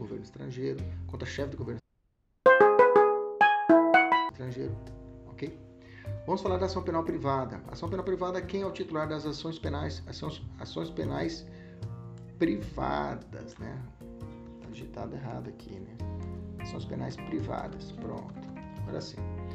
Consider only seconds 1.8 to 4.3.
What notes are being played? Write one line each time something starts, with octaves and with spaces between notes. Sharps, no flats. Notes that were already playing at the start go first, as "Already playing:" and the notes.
C5
G#4
B4
G#4
G#5
E4
F#5
B5